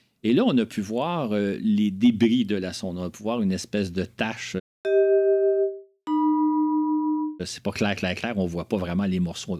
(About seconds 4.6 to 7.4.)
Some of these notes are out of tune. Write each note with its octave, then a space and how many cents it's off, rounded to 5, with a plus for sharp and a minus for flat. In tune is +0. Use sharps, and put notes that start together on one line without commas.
G4 +0 D#5 +25
D#4 -30 B5 -30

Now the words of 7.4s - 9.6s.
C'est pas clair, clair, clair. On voit pas vraiment les morceaux.